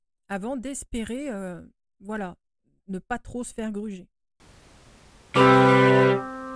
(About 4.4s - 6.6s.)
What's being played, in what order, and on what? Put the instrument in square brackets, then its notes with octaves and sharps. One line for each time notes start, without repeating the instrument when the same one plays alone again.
[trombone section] C3 [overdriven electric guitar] G3 [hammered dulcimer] C4 D6 [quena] B4